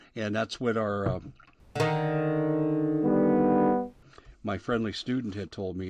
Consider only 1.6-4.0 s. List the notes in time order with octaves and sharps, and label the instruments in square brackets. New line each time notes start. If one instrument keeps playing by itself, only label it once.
[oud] D3 D#3
[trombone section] G3 B3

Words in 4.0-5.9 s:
my friendly student had told me.